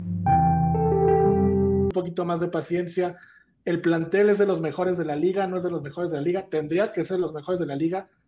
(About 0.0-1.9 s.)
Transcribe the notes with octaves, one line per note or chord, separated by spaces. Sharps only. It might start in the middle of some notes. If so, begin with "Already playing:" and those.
Already playing: G2 F3
E2 C3 E3 G5
A4
G4
G4
F2 C3 G3